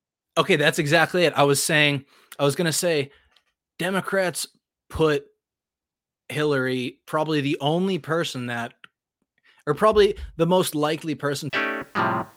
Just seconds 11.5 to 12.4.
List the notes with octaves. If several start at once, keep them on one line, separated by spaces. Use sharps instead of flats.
A3 C#4 D#4 G4 D5 E5
A2 C3 F3 G3 G#3